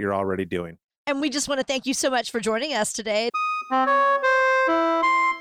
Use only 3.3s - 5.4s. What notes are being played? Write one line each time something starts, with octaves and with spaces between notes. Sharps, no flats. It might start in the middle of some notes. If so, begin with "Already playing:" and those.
D#6
C4
C#5
C5
E4
C6